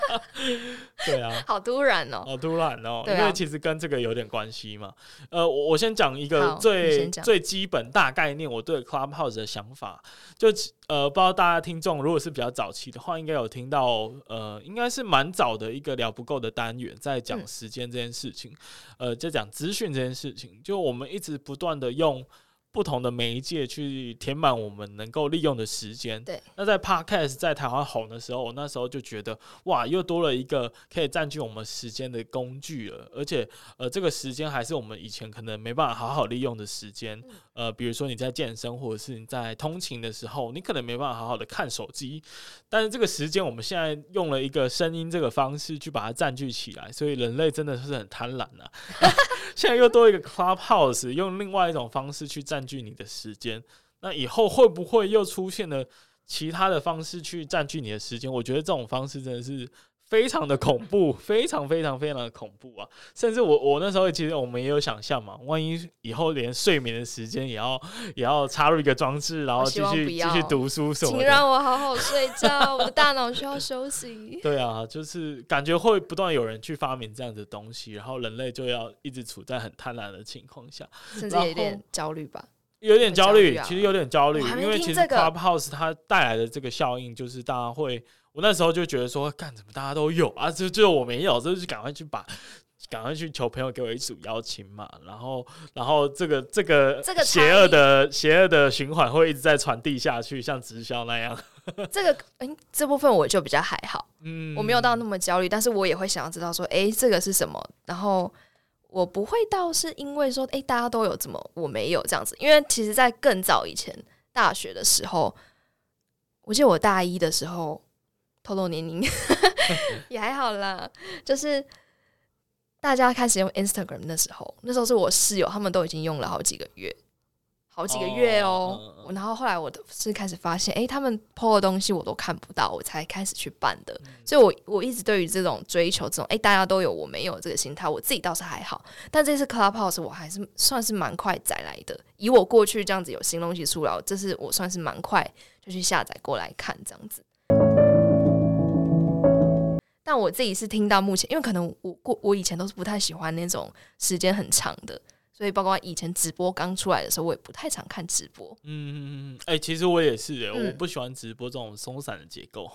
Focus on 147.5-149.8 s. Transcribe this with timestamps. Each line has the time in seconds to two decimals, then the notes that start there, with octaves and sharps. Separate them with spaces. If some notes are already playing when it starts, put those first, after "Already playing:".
Already playing: A1 A2 C#5
147.60 A1 C#5
147.77 A2 D5
147.93 E3
148.10 A1
148.26 A1
148.42 A1
148.59 E3
148.74 A1
148.91 E3
149.08 E3
149.24 A1 C#5
149.41 A1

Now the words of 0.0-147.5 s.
对啊，好突然哦，好突然哦，啊、因为其实跟这个有点关系嘛。呃，我我先讲一个最最基本大概念，我对 Clubhouse 的想法，就呃，不知道大家听众如果是比较早期的话，应该有听到，呃，应该是蛮早的一个聊不够的单元，在讲时间这件事情，嗯、呃，在讲资讯这件事情，就我们一直不断的用。不同的媒介去填满我们能够利用的时间。对，那在 Podcast 在台湾红的时候，我那时候就觉得哇，又多了一个可以占据我们时间的工具了。而且，呃，这个时间还是我们以前可能没办法好好利用的时间。嗯、呃，比如说你在健身，或者是你在通勤的时候，你可能没办法好好的看手机。但是这个时间，我们现在用了一个声音这个方式去把它占据起来，所以人类真的是很贪婪呐、啊。现在又多一个 Clubhouse，用另外一种方式去占据你的时间。那以后会不会又出现了其他的方式去占据你的时间？我觉得这种方式真的是。非常的恐怖，非常非常非常的恐怖啊！甚至我我那时候其实我们也有想象嘛，万一以后连睡眠的时间也要也要插入一个装置，然后继续继续读书什么的。请让我好好睡觉，我的大脑需要休息。对啊，就是感觉会不断有人去发明这样的东西，然后人类就要一直处在很贪婪的情况下，甚至有点焦虑吧。有点焦虑，其实有点焦虑，因为其实 Clubhouse 它带来的这个效应，就是大家会，我那时候就觉得说，干怎么大家都有啊，就就我没有，就是赶快去把，赶快去求朋友给我一组邀请嘛，然后，然后这个这个这个邪恶的邪恶的循环会一直在传递下去，像直销那样。这个，哎，这部分我就比较还好，嗯，我没有到那么焦虑，但是我也会想要知道说，哎，这个是什么，然后。我不会倒是因为说，哎，大家都有，怎么我没有这样子？因为其实，在更早以前，大学的时候，我记得我大一的时候，透露年龄也还好啦，就是 大家开始用 Instagram 的时候，那时候是我室友，他们都已经用了好几个月。好几个月哦，哦，然后后来我是开始发现，哎，他们 po 的东西我都看不到，我才开始去办的。嗯、所以我，我我一直对于这种追求，这种哎，大家都有我没有这个心态，我自己倒是还好。但这次 Clubhouse 我还是算是蛮快载来的，以我过去这样子有新东西出来，这是我算是蛮快 就去下载过来看这样子。